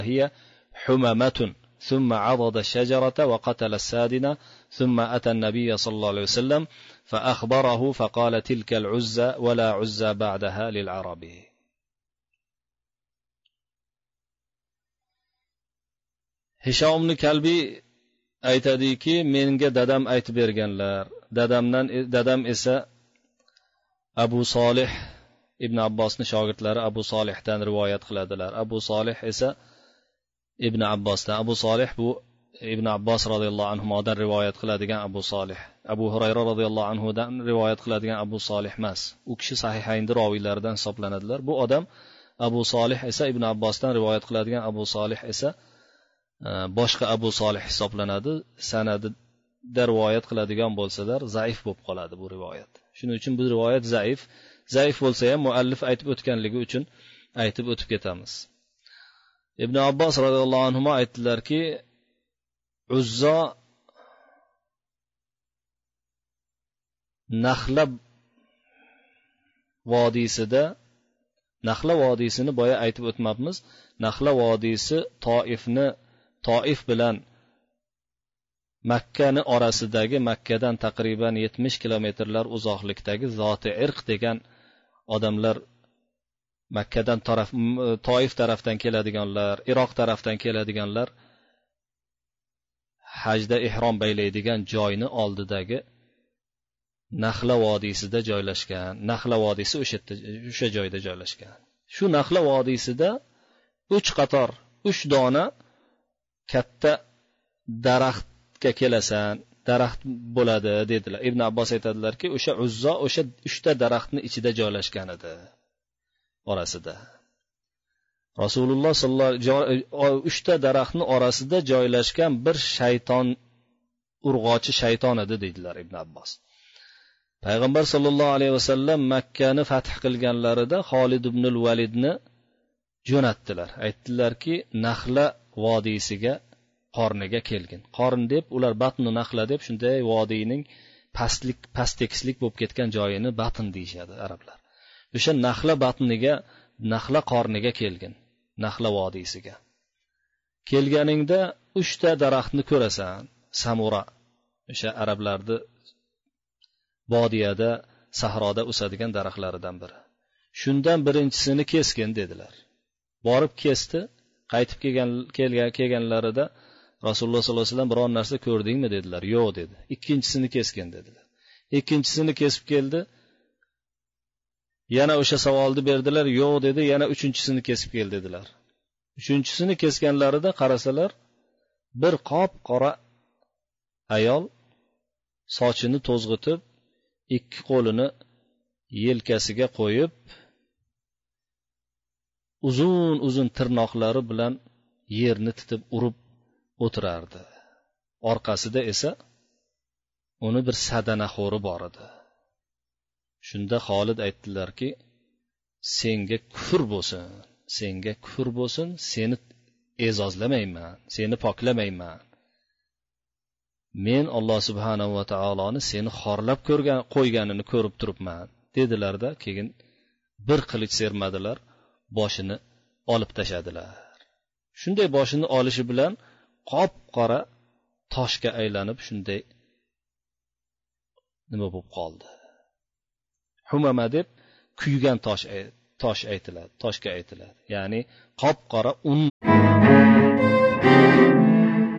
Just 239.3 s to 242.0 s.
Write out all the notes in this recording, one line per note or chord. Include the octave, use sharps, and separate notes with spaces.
G#2 D#3 G#3 A3 B3 E4
C#3 A3 A#3
A2 C5
C#3 F3 B3 C4 D#4 G4
E3 A3